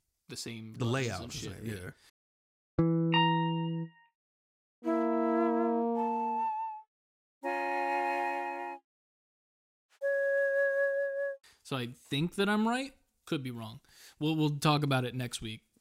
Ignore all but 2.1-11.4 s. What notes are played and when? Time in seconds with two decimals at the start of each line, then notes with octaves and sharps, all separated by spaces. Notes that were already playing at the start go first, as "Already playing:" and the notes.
2.79 E3
3.14 A#5
4.85 A#3 E4
5.96 A5
7.43 C#4 F4 G#5 A#5
10.02 C#5